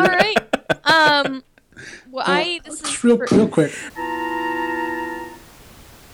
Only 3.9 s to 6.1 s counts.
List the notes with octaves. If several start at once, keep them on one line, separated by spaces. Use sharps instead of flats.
B3 E4 F4 A5 A#5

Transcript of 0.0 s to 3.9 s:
All right. Um, well, I, this is Just real, for- real quick,